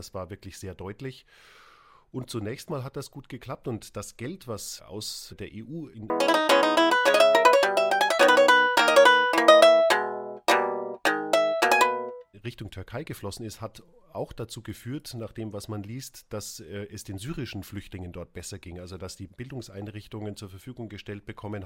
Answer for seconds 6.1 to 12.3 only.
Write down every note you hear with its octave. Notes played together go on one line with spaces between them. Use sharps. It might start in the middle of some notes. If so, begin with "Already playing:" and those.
Already playing: E3 G#3 B3
C#4
E4
D#4
E3 G#3 B3 C#4
D#4
E4
B4
C#3 G#3 C#5
D#5
E5
A#4
B4
C#5
B2 G3
E5
G5
G#5
E5
D#3 G#3 B3 C#5
B4
C#5
B4
D#3 A#3 A#4
D#5
C#5
B4
E3 A#3
D#5
E5
B2 G#3
B2 G3 A#3
D#3 G#3
E5
B2 A#3
G#5
B4